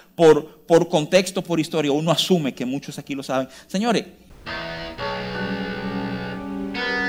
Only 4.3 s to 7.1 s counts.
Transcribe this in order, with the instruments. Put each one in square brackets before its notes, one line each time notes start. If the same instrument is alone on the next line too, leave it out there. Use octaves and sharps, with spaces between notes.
[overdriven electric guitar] E2 [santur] D#5 A#5 D#6
[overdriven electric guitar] B1 [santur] G#4 C#5 A5
[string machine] G3 C#4 [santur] D4 F#4
[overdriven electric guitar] B3 [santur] A#4 B4